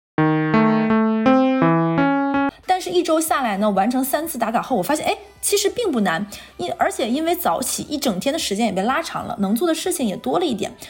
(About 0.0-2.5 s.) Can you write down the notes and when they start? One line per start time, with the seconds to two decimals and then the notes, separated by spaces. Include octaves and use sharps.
0.18 D#3
0.54 A3
0.90 A3
1.26 C4
1.62 E3
1.98 C#4
2.34 C#4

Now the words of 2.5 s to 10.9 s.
但是，一周下来呢，完成三次打卡后，我发现，哎，其实并不难。因而且因为早起，一整天的时间也被拉长了，能做的事情也多了一点。